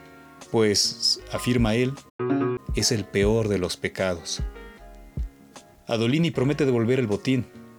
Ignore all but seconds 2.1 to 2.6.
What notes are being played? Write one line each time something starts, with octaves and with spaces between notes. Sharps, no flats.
B2
C#3
B2